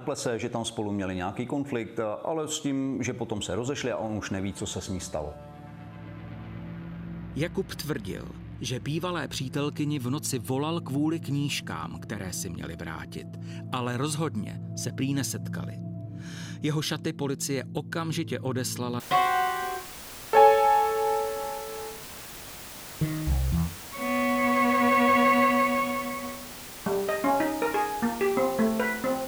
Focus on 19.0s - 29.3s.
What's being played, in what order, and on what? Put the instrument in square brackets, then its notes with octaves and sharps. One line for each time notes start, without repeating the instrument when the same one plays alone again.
[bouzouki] F#4 G4 C5
[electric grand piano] A4 C#5 G#5
[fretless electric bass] D#3
C2
E2
[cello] B3 C#5
[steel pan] G3
D#5
C#4
D#4
A#4
G#4
A#3
G4
C4
A3
B4
C4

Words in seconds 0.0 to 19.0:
plese, že tam spolu měli nějaký konflikt, ale s tím, že potom se rozešli a on už neví, co se s ní stalo. Jakub tvrdil, že bývalé přítelkyni v noci volal kvůli knížkám, které si měli vrátit, ale rozhodně se prý nesetkali. Jeho šaty policie okamžitě odeslala